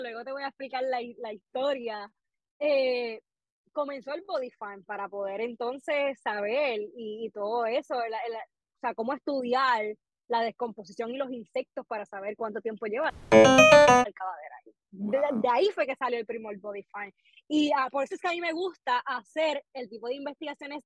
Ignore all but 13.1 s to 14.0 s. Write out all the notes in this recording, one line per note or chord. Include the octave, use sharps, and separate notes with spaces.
A2
C4
D#5
D4
B3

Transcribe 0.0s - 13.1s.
luego te voy a explicar la, la historia, eh, comenzó el body farm para poder entonces saber y, y todo eso, o sea, cómo estudiar la descomposición y los insectos para saber cuánto tiempo lleva